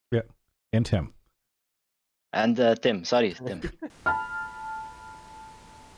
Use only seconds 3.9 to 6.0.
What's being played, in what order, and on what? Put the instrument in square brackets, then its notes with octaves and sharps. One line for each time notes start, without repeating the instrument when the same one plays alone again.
[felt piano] A5 B5 F6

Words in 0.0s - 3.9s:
Yeah, and Tim. And uh, Tim, sorry, Tim.